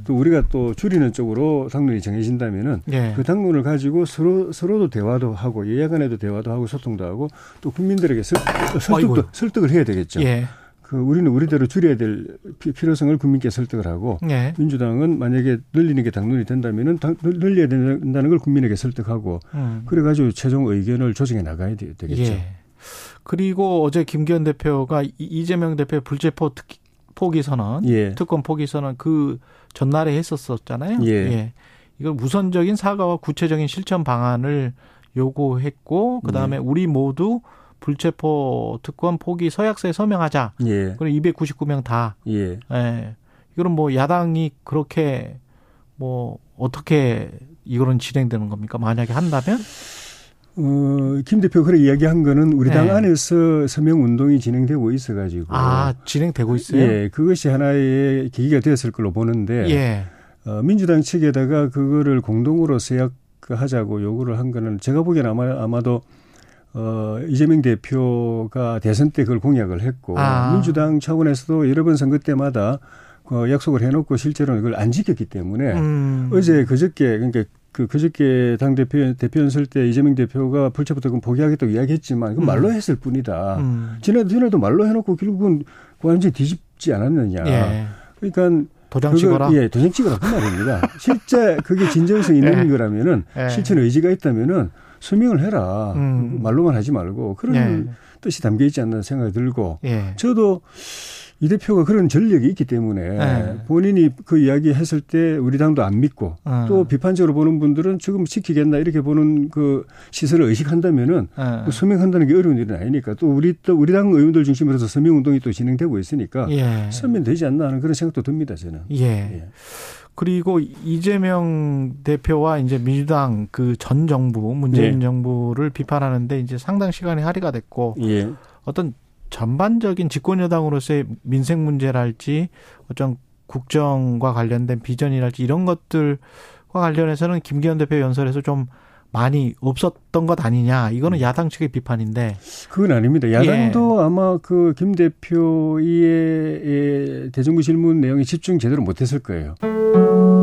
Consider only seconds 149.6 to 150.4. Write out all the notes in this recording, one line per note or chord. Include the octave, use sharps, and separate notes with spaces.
A3
F#3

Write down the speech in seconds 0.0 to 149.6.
또 우리가 또 줄이는 쪽으로 당론이 정해진다면은 예. 그 당론을 가지고 서로 서로도 대화도 하고 예야 간에도 대화도 하고 소통도 하고 또 국민들에게 설, 설득도 설득을 해야 되겠죠. 예. 그 우리는 우리대로 줄여야 될 필요성을 국민께 설득을 하고 네. 민주당은 만약에 늘리는 게 당론이 된다면은 당, 늘려야 된다는 걸 국민에게 설득하고 음. 그래가지고 최종 의견을 조정해 나가야 되겠죠. 예. 그리고 어제 김기현 대표가 이재명 대표의 불체포 특, 포기 선언, 예. 특권 포기 선언 그 전날에 했었었잖아요. 예. 예. 이걸 우선적인 사과와 구체적인 실천 방안을 요구했고 그다음에 예. 우리 모두 불체포 특권 포기 서약서에 서명하자. 예. 그리고 299명 다. 예. 예. 이거는 뭐 야당이 그렇게 뭐 어떻게 이거는 진행되는 겁니까? 만약에 한다면? 어, 김 대표 그렇게 이야기한 거는 우리 당 네. 안에서 서명 운동이 진행되고 있어 가지고 아, 진행되고 있어요? 예. 그것이 하나의 계기가 되었을 걸로 보는데 예. 어, 민주당 측에다가 그거를 공동으로 서약 하자고 요구를 한 거는 제가 보기에는 아마 아마도 어, 이재명 대표가 대선 때 그걸 공약을 했고 아. 민주당 차원에서도 여러 번 선거 때마다 어, 약속을 해놓고 실제로는 그걸 안 지켰기 때문에 음. 어제 그저께 그러니까 그 그저께 당 대표 대표 연설 때 이재명 대표가 불체포특권 포기하겠다고 이야기했지만 그 말로 했을 뿐이다. 음. 지난해 전에도 말로 해놓고 결국은 완전히 뒤집지 않았느냐. 예. 그러니까 도장 찍어라. 예, 도장 찍어라 그 말입니다. 실제 그게 진정성 있는 예. 거라면은 예. 실천 의지가 있다면은 설명을 해라. 음. 말로만 하지 말고 그런 예. 뜻이 담겨 있지 않나 생각이 들고 예. 저도 이 대표가 그런 전력이 있기 때문에 네. 본인이 그 이야기 했을 때 우리 당도 안 믿고 네. 또 비판적으로 보는 분들은 지금 지키겠나 이렇게 보는 그 시설을 의식한다면은 네. 그 서명한다는 게 어려운 일은 아니니까 또 우리 또 우리 당 의원들 중심으로 해서 서명 운동이 또 진행되고 있으니까 예. 서면 되지 않나 하는 그런 생각도 듭니다 저는. 예. 예. 그리고 이재명 대표와 이제 민주당 그 전 정부 문재인 예. 정부를 비판하는데 이제 상당 시간이 할애가 됐고 예. 어떤 전반적인 집권 여당으로서의 민생 문제랄지 어떤 국정과 관련된 비전이랄지 이런 것들과 관련해서는 김기현 대표 연설에서 좀 많이 없었던 것 아니냐. 이거는 야당 측의 비판인데. 그건 아닙니다. 야당도 예. 아마 그 김 대표의 대정부 질문 내용에 집중 제대로 못했을 거예요.